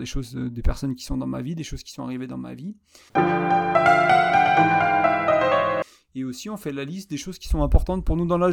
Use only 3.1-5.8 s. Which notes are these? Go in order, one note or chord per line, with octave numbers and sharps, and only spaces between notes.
G2 D3 F3 G5
G5
E5
F5
F#5
G5
F#5
G#2 E3 G5
F5
E5
D#5
C5
C#5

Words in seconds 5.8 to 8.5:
Et aussi, on fait la liste des choses qui sont importantes pour nous dans la